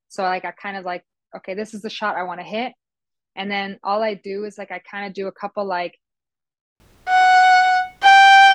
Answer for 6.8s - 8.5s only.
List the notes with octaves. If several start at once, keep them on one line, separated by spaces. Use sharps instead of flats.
F#5
G5